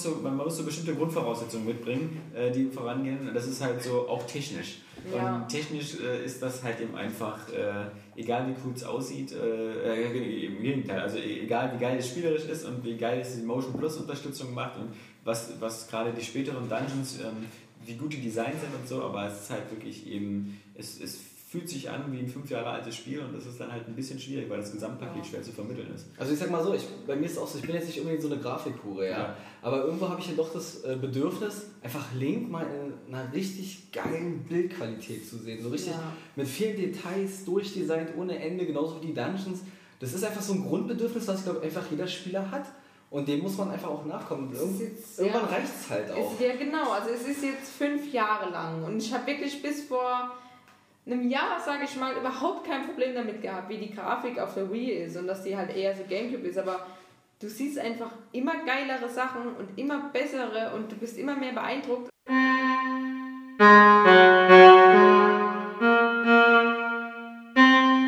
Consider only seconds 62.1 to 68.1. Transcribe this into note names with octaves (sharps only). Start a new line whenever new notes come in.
C4
G#3
F#3
F#3
G#3
A#3
A#3
C4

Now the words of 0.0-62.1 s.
so, man muss so bestimmte Grundvoraussetzungen mitbringen, äh, die vorangehen. Das ist halt so auch technisch. Ja. Und technisch äh, ist das halt eben einfach, äh, egal wie cool es aussieht, äh, äh, im Gegenteil, also egal wie geil es spielerisch ist und wie geil es die Motion Plus Unterstützung macht und was, was gerade die späteren Dungeons, ähm, wie gut die Designs sind und so, aber es ist halt wirklich eben, es, es fühlt sich an wie ein fünf Jahre altes Spiel und das ist dann halt ein bisschen schwierig, weil das Gesamtpaket schwer zu vermitteln ist. Also ich sag mal so, ich, bei mir ist es auch so, ich bin jetzt nicht unbedingt so eine Grafikhure, ja. Ja. Aber irgendwo habe ich ja doch das äh, Bedürfnis, einfach Link mal in einer richtig geilen Bildqualität zu sehen. So richtig Ja. mit vielen Details, durchdesignt ohne Ende, genauso wie die Dungeons. Das ist einfach so ein Grundbedürfnis, was ich glaube einfach jeder Spieler hat. Und dem muss man einfach auch nachkommen. Das Irgend ist jetzt- irgendwann ja. reicht es halt auch. Es, ja, genau. Also es ist jetzt fünf Jahre lang und ich habe wirklich bis vor einem Jahr, sage ich mal, überhaupt kein Problem damit gehabt, wie die Grafik auf der Wii ist und dass die halt eher so Gamecube ist. Aber du siehst einfach immer geilere Sachen und immer bessere und du bist immer mehr beeindruckt